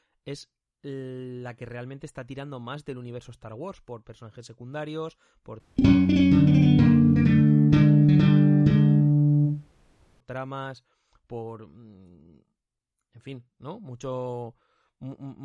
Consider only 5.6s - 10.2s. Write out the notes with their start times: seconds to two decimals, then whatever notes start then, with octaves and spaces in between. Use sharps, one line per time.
5.78 C4
5.84 F#2 C#4
6.09 D4
6.16 C#4
6.31 D3
6.47 B3
6.54 C4
6.62 B3
6.78 F#2 A#3
7.16 A#3
7.25 D3 A3
7.72 D3 G#3
8.08 F#3
8.19 D3 G3
8.66 D3 G#3